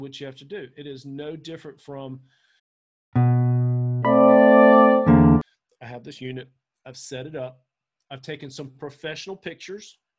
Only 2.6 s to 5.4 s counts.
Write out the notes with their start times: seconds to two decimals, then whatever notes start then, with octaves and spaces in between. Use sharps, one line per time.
3.16 B2
4.05 A3 C4 D5 B5
5.06 E2 D3 A#3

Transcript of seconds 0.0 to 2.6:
what you have to do. It is no different from